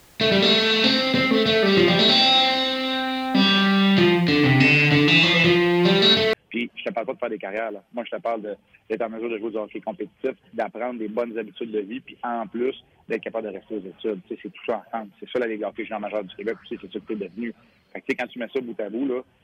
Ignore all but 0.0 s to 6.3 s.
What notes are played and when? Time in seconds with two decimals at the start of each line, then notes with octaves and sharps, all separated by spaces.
0.21 A3
0.32 G3
0.42 A3
0.84 C4
1.15 C4
1.31 A3
1.46 A3
1.63 G3
1.77 F3
1.88 G3
1.99 A3
2.09 C4
3.34 G3
3.98 F3
4.28 D3
4.44 C3
4.60 D3
4.92 D3
5.08 E3
5.23 F3
5.34 E3
5.44 F3
5.85 G3
6.02 A3
6.17 A3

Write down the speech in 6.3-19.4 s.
Puis je te parle pas de faire des carrières. Là. Moi, je te parle d'être en mesure de jouer du hockey compétitif, d'apprendre des bonnes habitudes de vie, puis en plus, d'être capable de rester aux études. Tu sais, c'est tout ça ensemble. C'est ça la Ligue hockey majeure du Québec, puis c'est ça que tu es devenu. Fait que, tu sais, quand tu mets ça bout à bout, là,